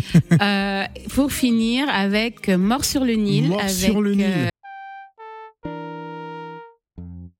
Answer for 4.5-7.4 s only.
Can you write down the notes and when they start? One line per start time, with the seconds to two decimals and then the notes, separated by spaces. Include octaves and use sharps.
4.64 G5
5.19 A4
5.65 E3 D4 A#4
6.98 F2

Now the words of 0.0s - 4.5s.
Euh, pour finir avec Mort sur le Nil Mort avec sur le Nil.